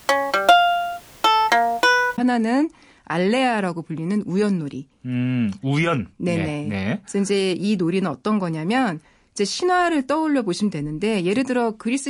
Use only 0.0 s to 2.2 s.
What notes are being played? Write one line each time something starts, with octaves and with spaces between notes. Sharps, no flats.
C#4
G3
F5
A4
A#3
B4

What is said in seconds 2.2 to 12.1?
하나는 알레아라고 불리는 우연놀이. 음, 우연. 네네. 네. 네. 그래서 이제 이 놀이는 어떤 거냐면 이제 신화를 떠올려 보시면 되는데 예를 들어 그리스